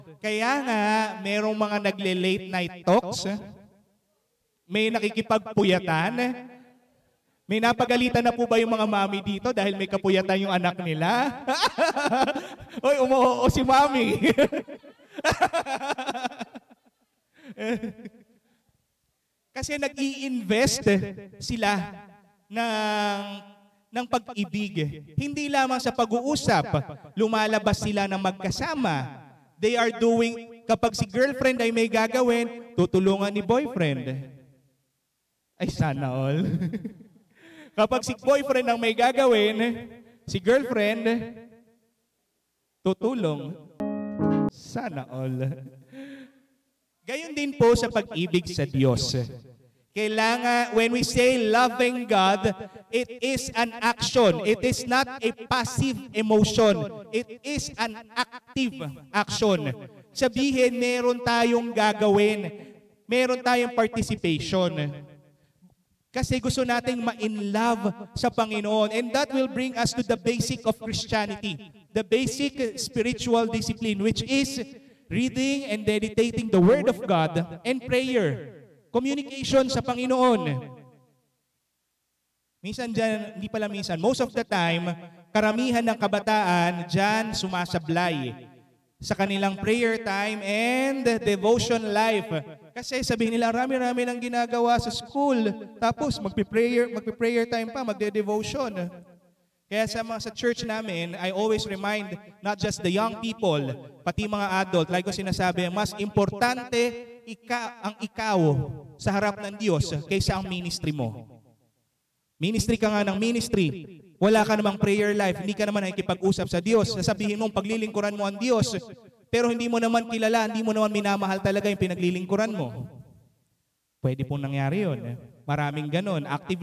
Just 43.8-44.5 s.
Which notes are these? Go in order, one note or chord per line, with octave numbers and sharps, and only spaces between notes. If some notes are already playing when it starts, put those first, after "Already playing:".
Already playing: G#3 C#4 G#4 D#5
D#3 G#3 C#4